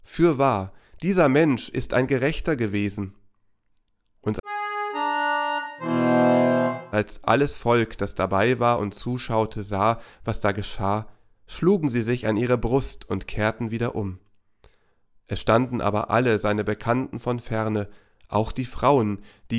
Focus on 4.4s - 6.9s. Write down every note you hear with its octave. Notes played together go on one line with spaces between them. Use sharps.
G#4
D4 A#5
B2 E3 C5